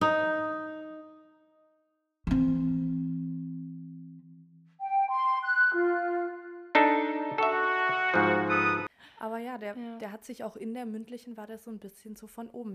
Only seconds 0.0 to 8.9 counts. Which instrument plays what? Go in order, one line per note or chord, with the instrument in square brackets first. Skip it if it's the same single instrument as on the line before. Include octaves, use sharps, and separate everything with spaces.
[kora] D#4
[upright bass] E3 C4
[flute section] G5
C6
F#6
F4
[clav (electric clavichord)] D4 D#4 A4
[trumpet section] F#4 [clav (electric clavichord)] A4 E5
[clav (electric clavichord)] G#2 F3
[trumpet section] A4 B4 D#6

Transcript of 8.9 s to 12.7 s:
Aber ja der, ja. der hat sich auch in der mündlichen, war das so ein bisschen so von oben